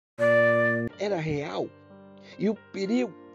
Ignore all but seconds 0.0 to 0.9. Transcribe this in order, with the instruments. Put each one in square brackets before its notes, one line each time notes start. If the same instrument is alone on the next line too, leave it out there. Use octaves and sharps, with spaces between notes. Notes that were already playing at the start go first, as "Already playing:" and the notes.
[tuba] A#2 [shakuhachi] D5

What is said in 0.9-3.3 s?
era real e o perigo